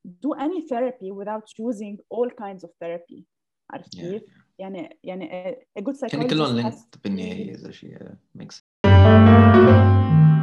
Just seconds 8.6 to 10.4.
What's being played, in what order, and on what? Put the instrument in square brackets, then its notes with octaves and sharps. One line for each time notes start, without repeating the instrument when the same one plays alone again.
[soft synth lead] G2 [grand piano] G3
[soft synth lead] F#2
[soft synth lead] G2 [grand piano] A3
[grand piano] A#3
A#3
F#4
[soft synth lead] A2
[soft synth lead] G2 [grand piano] C4
[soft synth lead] D#3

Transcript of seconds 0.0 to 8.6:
do any therapy without using all kinds of therapy عرفت Yeah. كيف؟ يعني يعني a good هن كلهم psychologist has linked بالنهاية إذا شيء makes